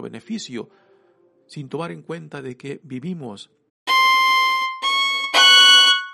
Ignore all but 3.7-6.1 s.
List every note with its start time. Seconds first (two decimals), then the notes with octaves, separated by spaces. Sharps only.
3.87 C6
4.83 C#6
5.33 C#6 F#6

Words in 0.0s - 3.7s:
beneficio, sin tomar en cuenta de que vivimos